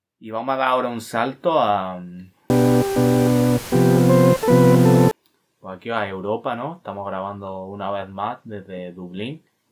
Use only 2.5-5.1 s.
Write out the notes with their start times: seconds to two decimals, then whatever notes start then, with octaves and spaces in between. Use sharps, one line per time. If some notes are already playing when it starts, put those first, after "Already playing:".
Already playing: B2 B3 D4 G4
2.96 B2 B3 D4
3.72 C3 F3 B3 G4
4.09 C5
4.43 A4
4.48 C3 F3 B3 B4
4.85 A4